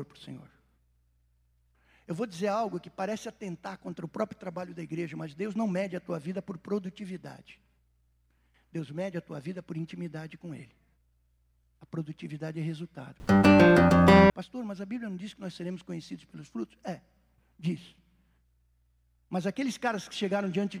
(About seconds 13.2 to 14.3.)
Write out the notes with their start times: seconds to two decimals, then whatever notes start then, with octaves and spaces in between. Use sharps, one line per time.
13.29 G2
13.44 G2 D4
13.60 F3
13.76 F2
13.91 F2
14.08 G3